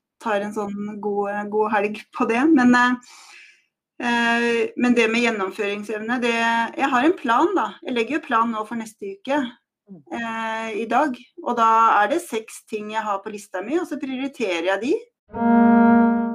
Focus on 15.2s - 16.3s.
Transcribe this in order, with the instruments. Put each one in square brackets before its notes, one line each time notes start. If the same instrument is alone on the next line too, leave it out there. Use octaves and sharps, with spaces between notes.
[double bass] G#3 A#3